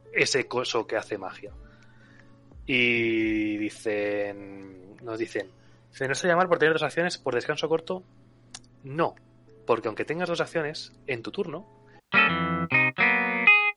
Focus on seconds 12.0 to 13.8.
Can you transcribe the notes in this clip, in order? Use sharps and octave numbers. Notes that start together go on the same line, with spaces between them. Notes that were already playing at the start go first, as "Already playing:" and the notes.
G3 A#3 C#4 A4
F2 E3
C3 D#4
F#3 A#3 B3
G#4